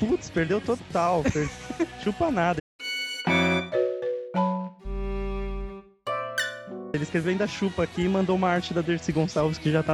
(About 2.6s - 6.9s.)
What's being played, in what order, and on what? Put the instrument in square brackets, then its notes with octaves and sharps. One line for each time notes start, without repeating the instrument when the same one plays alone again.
[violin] F#6 C#7
[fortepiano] F2 [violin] E4 D6 [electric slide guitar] F#4 C#5
[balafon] F#4 B4 C#5 D#5
B4
F#3 C#5 A5 B5
[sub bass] F#1 [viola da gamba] G3
[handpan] A#2 C5 E5 [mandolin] D5
[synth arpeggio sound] F#6 A6
[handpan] G3 B3 F#4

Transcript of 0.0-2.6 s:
Putz, perdeu total. Per... chupa nada.